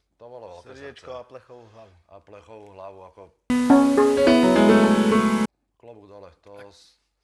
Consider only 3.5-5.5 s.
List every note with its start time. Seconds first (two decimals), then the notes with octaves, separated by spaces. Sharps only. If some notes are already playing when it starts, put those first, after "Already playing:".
Already playing: B3
3.70 C#4
3.98 G#4
4.17 C#4
4.27 B3 E4
4.43 F#3
4.56 G#3 E4
4.69 A3
4.84 A4
5.11 A3 C#6